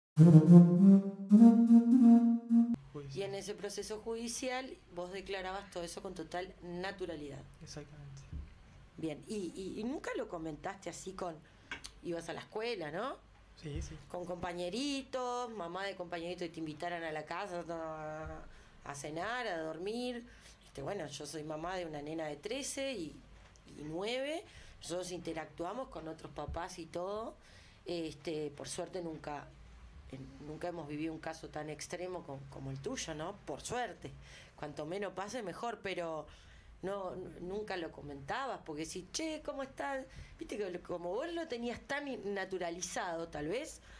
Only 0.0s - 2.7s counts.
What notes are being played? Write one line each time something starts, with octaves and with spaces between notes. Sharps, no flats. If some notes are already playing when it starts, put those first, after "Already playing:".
D#3
F3
D#3
F3
G3
G#3
A#3
A#3
C4
A#3
A#3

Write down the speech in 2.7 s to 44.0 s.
Y judicial. en ese proceso judicial vos declarabas todo eso con total naturalidad. Exactamente. Bien, y, y- y nunca lo comentaste así con, ibas a la escuela, ¿no? Sí, sí. Con compañeritos, mamá de compañeritos y te invitaran a la casa a, a cenar, a dormir. Este, bueno, yo soy mamá de una nena de 13 y, y 9. Nosotros interactuamos con otros papás y todo. Este, por suerte nunca, nunca hemos vivido un caso tan extremo com- como el tuyo, ¿no? Por suerte. Cuanto menos pase, mejor, pero no, nunca lo comentabas, porque si, che, ¿cómo estás? Viste que como vos lo tenías tan naturalizado, tal vez,